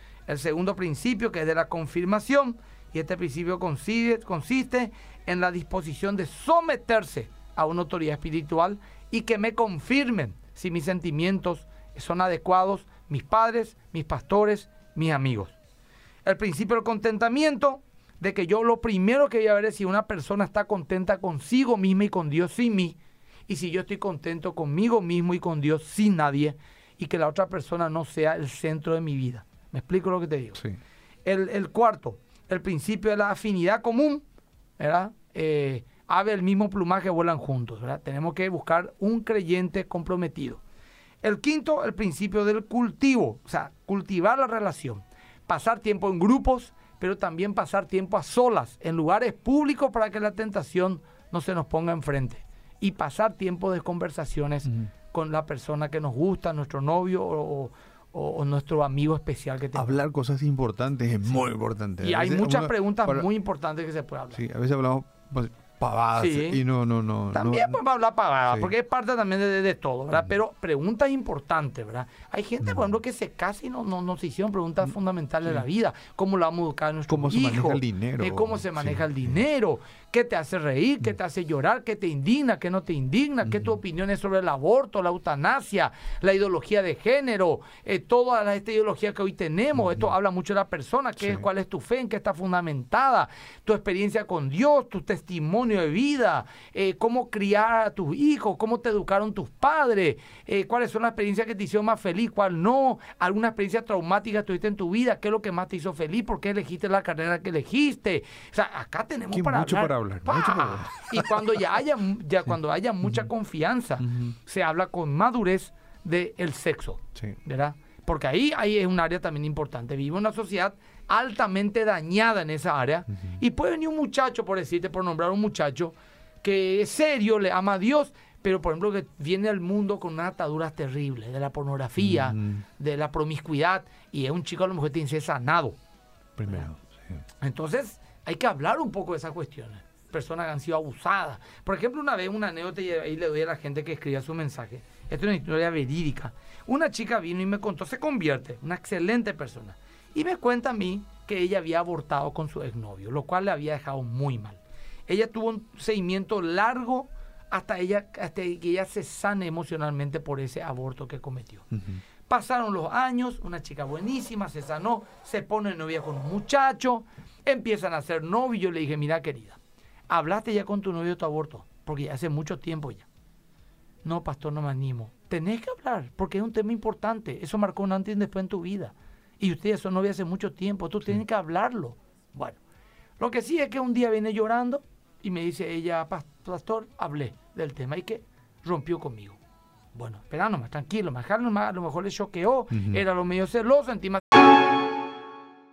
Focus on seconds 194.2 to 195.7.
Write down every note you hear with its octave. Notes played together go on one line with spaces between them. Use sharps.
C#4 F#4 A4 G#5 A5 C#6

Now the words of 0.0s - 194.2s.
El segundo principio, que es de la confirmación, y este principio consiste, en la disposición de someterse a una autoridad espiritual y que me confirmen si mis sentimientos son adecuados, mis padres, mis pastores, mis amigos. El principio del contentamiento, de que yo lo primero que voy a ver es si una persona está contenta consigo misma y con Dios sin mí, y si yo estoy contento conmigo mismo y con Dios sin nadie, y que la otra persona no sea el centro de mi vida. ¿Me explico lo que te digo? Sí. El, cuarto, el principio de la afinidad común, ¿verdad? Eh, ave el mismo plumaje vuelan juntos. ¿verdad? Tenemos que buscar un creyente comprometido. El quinto, el principio del cultivo, o sea, cultivar la relación. Pasar tiempo en grupos, pero también pasar tiempo a solas, en lugares públicos para que la tentación no se nos ponga enfrente. Y pasar tiempo de conversaciones con la persona que nos gusta, nuestro novio o, nuestro amigo especial que tenemos. Hablar cosas importantes es muy importante. Y hay muchas preguntas muy importantes que se puede hablar. Sí, a veces hablamos pues, pavadas y no, no, no. También podemos hablar pavadas, porque es parte también de, todo, ¿verdad? Pero preguntas importantes, ¿verdad? Hay gente, por ejemplo, que se casa y no, no, no se hicieron preguntas fundamentales de la vida. ¿Cómo lo vamos a educar a nuestro ¿Cómo se maneja el dinero? Eh, ¿Cómo se maneja el dinero? ¿Qué te hace reír? ¿Qué te hace llorar? ¿Qué te indigna? ¿Qué no te indigna? ¿Qué tu opinión es sobre el aborto, la eutanasia, la ideología de género? Eh, toda esta ideología que hoy tenemos. Esto habla mucho de la persona. ¿qué, ¿Cuál es tu fe? ¿En qué está fundamentada? Tu experiencia con Dios, tu testimonio de vida, eh, cómo criar a tus hijos, cómo te educaron tus padres, eh, cuáles son las experiencias que te hicieron más feliz, cuál no, alguna experiencia traumática tuviste en tu vida, qué es lo que más te hizo feliz, por qué elegiste la carrera que elegiste. O sea, acá tenemos para hablar. Para hablar Y cuando ya haya, ya cuando haya mucha confianza, se habla con madurez del sexo, ¿verdad? Porque ahí, ahí es un área también importante. Vive una sociedad altamente dañada en esa área. Y puede venir un muchacho, por decirte, por nombrar un muchacho, que es serio, le ama a Dios, pero por ejemplo que viene al mundo con unas ataduras terribles, de la pornografía, de la promiscuidad, y es un chico a lo mejor tiene que ser sanado. Primero. Entonces, hay que hablar un poco de esas cuestiones. Personas que han sido abusadas. Por ejemplo, una vez una anécdota y ahí le doy a la gente que escriba su mensaje. Esto es una historia verídica. Una chica vino y me contó, se convierte, una excelente persona. Y me cuenta a mí que ella había abortado con su exnovio, lo cual le había dejado muy mal. Ella tuvo un seguimiento largo hasta, ella, hasta que ella se sane emocionalmente por ese aborto que cometió. Pasaron los años, una chica buenísima, se sanó, se pone novia con un muchacho, empiezan a ser novios. Yo le dije, mira querida, hablaste ya con tu novio de tu aborto, porque ya hace mucho tiempo ya. No, pastor, no me animo. Tenés que hablar, porque es un tema importante. Eso marcó un antes y después en tu vida. Y ustedes son novios hace mucho tiempo, tú tienes que hablarlo. Bueno, lo que sí es que un día viene llorando y me dice ella, pastor, hablé del tema y que rompió conmigo. Bueno, espera nomás, tranquilo, más a lo mejor le choqueó, era lo medio celoso, encima